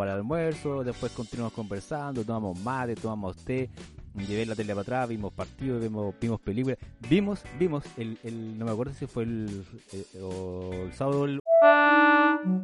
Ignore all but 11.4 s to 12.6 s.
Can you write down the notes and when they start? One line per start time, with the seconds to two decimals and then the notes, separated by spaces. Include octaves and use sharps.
11.48 E5
11.63 D4
11.85 D#4
12.44 F#3